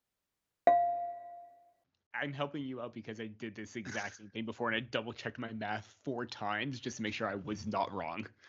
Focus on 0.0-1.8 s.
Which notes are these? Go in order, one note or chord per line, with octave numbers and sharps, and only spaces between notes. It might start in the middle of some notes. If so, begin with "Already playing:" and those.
F5